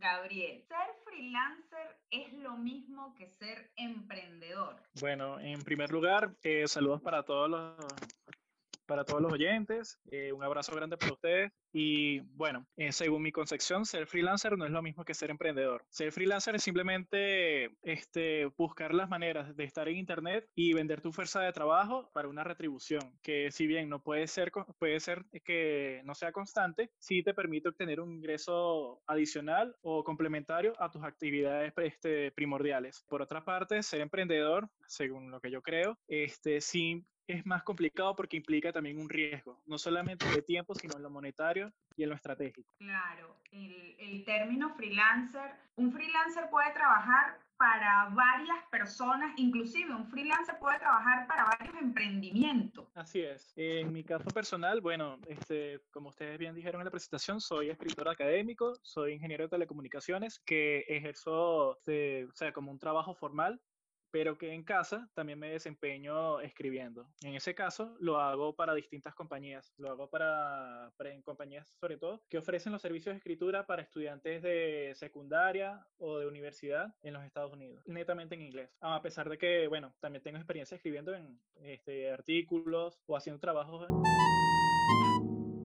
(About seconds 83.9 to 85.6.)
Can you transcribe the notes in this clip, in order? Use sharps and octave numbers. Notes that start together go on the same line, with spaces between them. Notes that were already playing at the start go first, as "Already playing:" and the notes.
Already playing: E1 D#2 D#3 F#3 A3
A5
B5
A#5
A2 F#3 A#3 D#4 C6
B5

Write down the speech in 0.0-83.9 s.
Gabriel, ¿ser freelancer es lo mismo que ser emprendedor? Bueno, en primer lugar, eh, saludos para todos los para todos los oyentes. Eh, un abrazo grande para ustedes. Y bueno, eh, según mi concepción, ser freelancer no es lo mismo que ser emprendedor. Ser freelancer es simplemente este, buscar las maneras de estar en Internet y vender tu fuerza de trabajo para una retribución, que si bien no puede ser, puede ser que no sea constante, sí te permite obtener un ingreso adicional o complementario a tus actividades este, primordiales. Por otra parte, ser emprendedor, según lo que yo creo, este, sí es más complicado porque implica también un riesgo, no solamente de tiempo, sino en lo monetario y en lo estratégico. Claro, el, el término freelancer, un freelancer puede trabajar para varias personas, inclusive un freelancer puede trabajar para varios emprendimientos. Así es. En mi caso personal, bueno, este, como ustedes bien dijeron en la presentación, soy escritor académico, soy ingeniero de telecomunicaciones que ejerzo este, o sea, como un trabajo formal pero que en casa también me desempeño escribiendo. En ese caso, lo hago para distintas compañías. Lo hago para, compañías, sobre todo, que ofrecen los servicios de escritura para estudiantes de secundaria o de universidad en los Estados Unidos, netamente en inglés. A pesar de que, bueno, también tengo experiencia escribiendo en este, artículos o haciendo trabajos